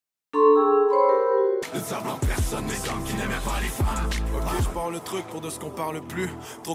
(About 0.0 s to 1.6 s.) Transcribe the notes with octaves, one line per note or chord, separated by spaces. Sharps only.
D4 A4 A#5 C6 C#6
G#4 G5 E6
C5 C#5 B5 C6
G4 A#4 C5
F#4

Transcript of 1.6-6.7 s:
Ne sable en personne, des hommes qui n'aimaient pas les femmes Ok, je parle le truc pour de ce qu'on parle plus. Trop